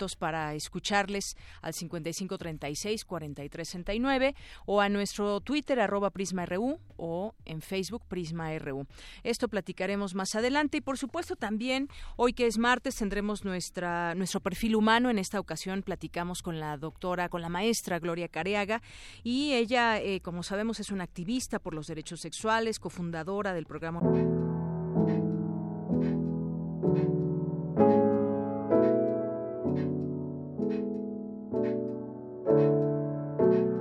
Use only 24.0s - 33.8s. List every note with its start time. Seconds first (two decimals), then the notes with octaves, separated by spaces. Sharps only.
24.01 E2 B2 A3
24.95 G#2 E3 A3
25.89 E2 B2 G#3 B3
26.83 E2 D3 F#3
27.77 A2 G#3 C#4 G#4
28.70 B2 A3 E4 B4
29.64 F#2 D3 F#3 B3
30.58 G#3 B3 E4 A4
31.52 B2 A3 D4
32.45 D3 A3 E4 A4 C#5
33.39 B2 F#3 A3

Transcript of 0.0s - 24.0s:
para escucharles al 5536-4369 o a nuestro Twitter arroba PrismaRU o en Facebook PrismaRU. Esto platicaremos más adelante y por supuesto también hoy que es martes tendremos nuestra, nuestro perfil humano. En esta ocasión platicamos con la doctora, con la maestra Gloria Careaga y ella, eh, como sabemos, es una activista por los derechos sexuales, cofundadora del Programa